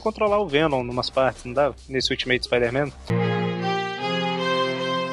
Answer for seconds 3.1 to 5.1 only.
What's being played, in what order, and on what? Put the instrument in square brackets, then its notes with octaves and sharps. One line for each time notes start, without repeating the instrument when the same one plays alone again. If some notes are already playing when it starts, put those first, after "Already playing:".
Already playing: [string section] A#2 F3
G#4
G4
C3 F3 G#4
C5
C5